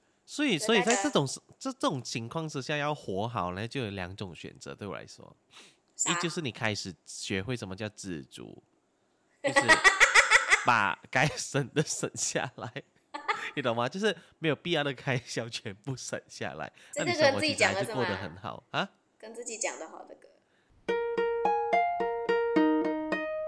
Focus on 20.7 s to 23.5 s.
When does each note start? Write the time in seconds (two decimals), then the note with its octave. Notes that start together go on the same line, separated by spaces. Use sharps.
20.88 A#4
21.17 A#4
21.45 G#5
21.73 F5
22.00 A#4
22.29 A#4
22.56 D#4
22.84 D#4
23.12 D#5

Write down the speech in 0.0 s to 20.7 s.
所以所以在这种这这种情况之下，要活好呢，就有两种选择。对我来说，一就是你开始学会什么叫知足。就是把该省的省下来，你懂吗？就是没有必要的开销全部省下来， 那你生活其实还是过得很好。啊。跟自己讲的好的歌，